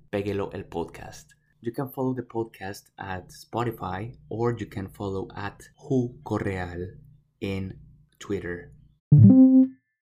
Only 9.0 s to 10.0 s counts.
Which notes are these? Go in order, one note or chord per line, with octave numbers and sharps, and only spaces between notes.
D3
A2
G3
C4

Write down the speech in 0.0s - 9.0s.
Péguelo el podcast. You can follow the podcast at Spotify or you can follow at Hu Correal in Twitter.